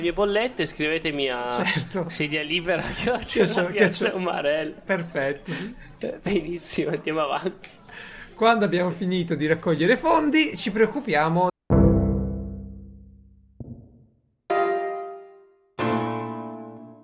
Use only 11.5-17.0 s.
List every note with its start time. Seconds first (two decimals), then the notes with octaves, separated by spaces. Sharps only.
11.70 G1 C2 E3
14.50 F4 G4 D#5 F5
15.79 A#2 A3 D4 E4 C6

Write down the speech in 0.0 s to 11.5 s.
mie bollette, scrivetemi a Certo. sedia libera che so- piazza Umarell. Perfetto. Benissimo, andiamo avanti. Quando abbiamo finito di raccogliere fondi, ci preoccupiamo